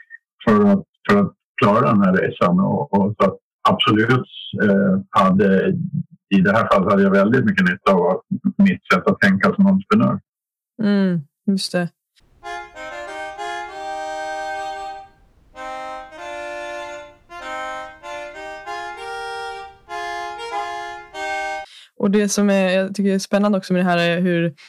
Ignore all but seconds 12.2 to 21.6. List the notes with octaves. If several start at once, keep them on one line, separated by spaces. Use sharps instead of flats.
F4 G#4
C4 D#4
D4 F4
D#4 G4
F4 G#4
D#4 G4
C4 D#4
D#4
D4 F4
F4
C4 D#4
D4 F4
D#4 G4
F4 G#4
G4 A#4
F4 G#4
A#4
F4 G#4
D#4 G4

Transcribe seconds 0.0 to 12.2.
för att, för att klara den här resan. Och, och så absolut eh, hade i det här fallet hade jag väldigt mycket nytta av mitt sätt att tänka som entreprenör. Mm, just det.